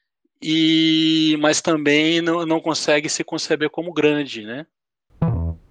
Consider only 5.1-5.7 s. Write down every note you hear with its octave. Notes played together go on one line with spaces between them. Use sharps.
E3
A#2
E2